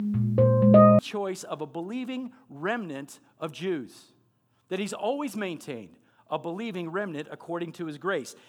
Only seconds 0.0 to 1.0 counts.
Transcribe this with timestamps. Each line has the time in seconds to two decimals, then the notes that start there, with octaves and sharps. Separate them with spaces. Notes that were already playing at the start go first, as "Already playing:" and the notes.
Already playing: G#3
0.14 A#2
0.38 A#2 C5
0.62 G#3
0.74 D#5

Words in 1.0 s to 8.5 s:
choice of a believing remnant of Jews, that he's always maintained a believing remnant according to his grace.